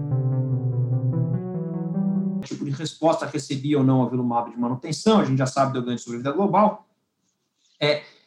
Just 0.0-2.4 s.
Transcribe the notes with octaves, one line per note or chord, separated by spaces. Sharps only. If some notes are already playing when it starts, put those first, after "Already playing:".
Already playing: B2 D3
C3
C3
B2
B2
C3
E3
F#3
E3
F#3
G3
F#3